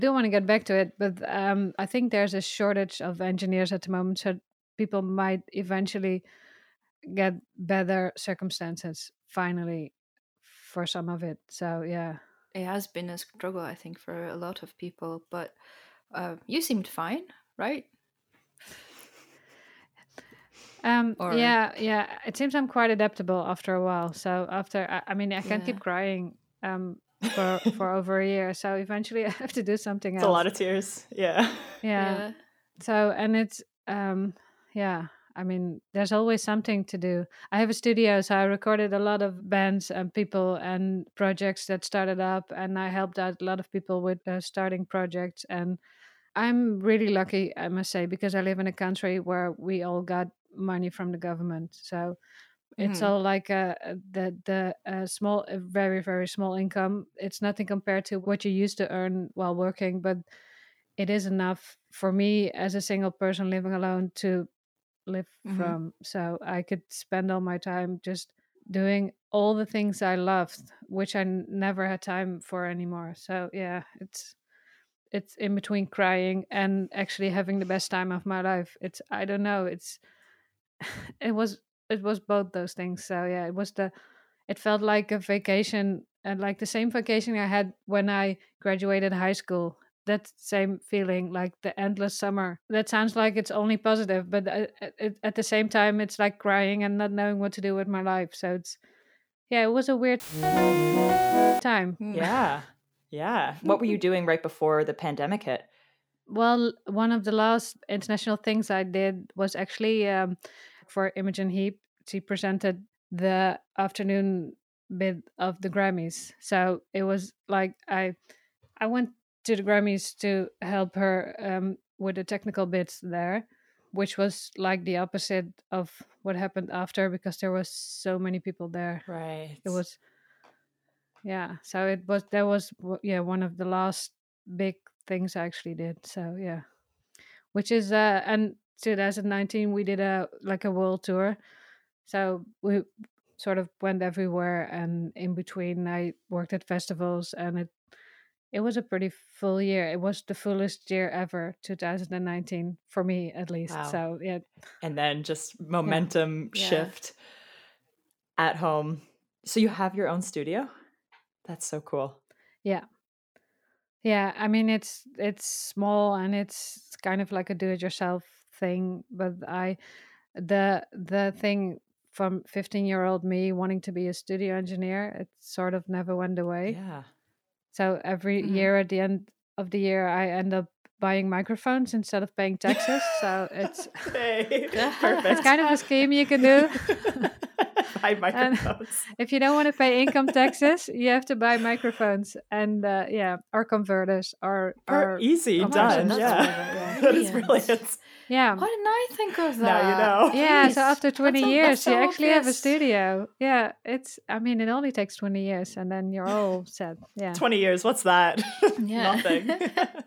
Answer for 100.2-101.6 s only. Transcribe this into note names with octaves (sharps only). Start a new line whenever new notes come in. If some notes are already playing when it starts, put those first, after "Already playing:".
D#3
F#4
F#3 B3 D#4
F4
D#3
F#3 B3 D#4
B2 F#4
G#3 B3 E4